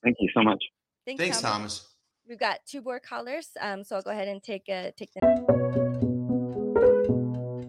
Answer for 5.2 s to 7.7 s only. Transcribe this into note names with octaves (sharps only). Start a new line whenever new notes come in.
B3 E5
B2 C#5
B2
B2
B3
G#3
A#4
G#3 B4
B2